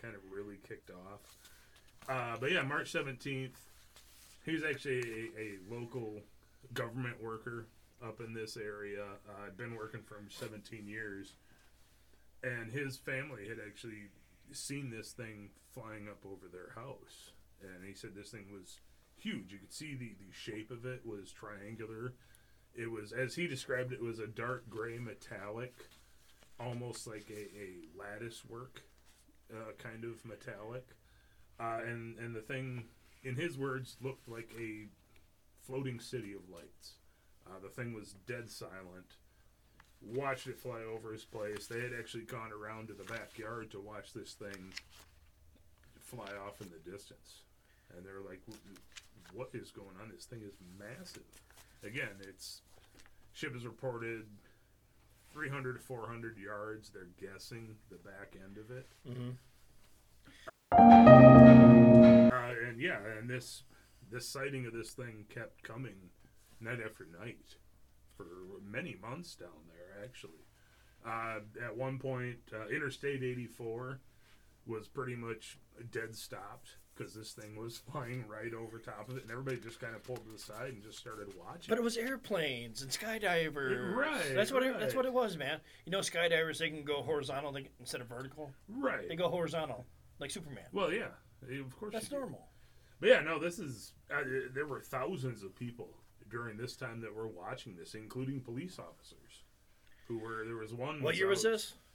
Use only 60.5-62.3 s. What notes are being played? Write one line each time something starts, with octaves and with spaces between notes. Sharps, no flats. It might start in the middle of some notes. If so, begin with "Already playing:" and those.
F5
A#3 G5
G5
C3 D#5
D#5
A#3 D#5
A#2
A#3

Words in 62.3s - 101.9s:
and yeah, and this this sighting of this thing kept coming night after night for many months down there. Actually, uh, at one point, uh, Interstate 84 was pretty much dead stopped because this thing was flying right over top of it, and everybody just kind of pulled to the side and just started watching. But it was airplanes and skydivers. Right, That's what it, that's what it was, man. You know, skydivers they can go horizontal they, instead of vertical. right. They go horizontal, like Superman. well, yeah, of course. That's normal. But yeah, no, this is. Uh, there were thousands of people during this time that were watching this, including police officers, who were. There was one. What year was this?